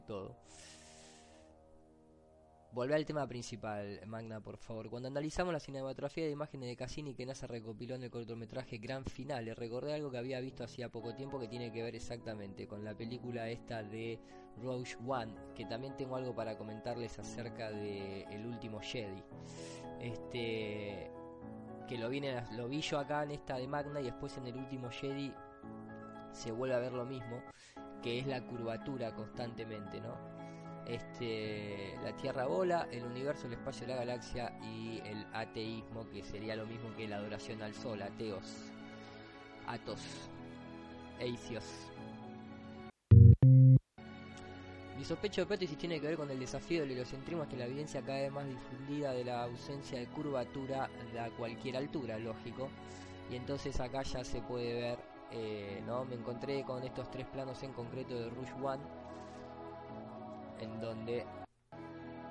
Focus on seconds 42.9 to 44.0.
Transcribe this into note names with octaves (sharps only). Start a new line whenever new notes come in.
F#2 A#2
C3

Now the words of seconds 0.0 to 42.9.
todo. Volver al tema principal, Magna, por favor. Cuando analizamos la cinematografía de imágenes de Cassini que NASA recopiló en el cortometraje Gran Final, le recordé algo que había visto hacía poco tiempo que tiene que ver exactamente con la película esta de Rogue One, que también tengo algo para comentarles acerca de El último Jedi. Este que lo lo vi yo acá en esta de Magna y después en El último Jedi se vuelve a ver lo mismo, que es la curvatura constantemente, ¿no? Este, la Tierra bola, el universo, el espacio, la galaxia y el ateísmo, que sería lo mismo que la adoración al sol, ateos, atos, eicios.